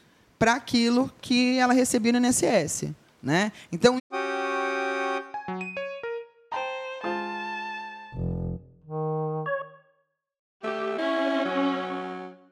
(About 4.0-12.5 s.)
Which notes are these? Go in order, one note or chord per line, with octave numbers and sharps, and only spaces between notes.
C#4 F#4 G4 G5 D#6
G#5
F#3
D#7
C#5
A#4
C5 G5 A5 A#5
G#3 F4 C5 A5
F1
D#3
C#5
A3 G4
C#4 E4
F#3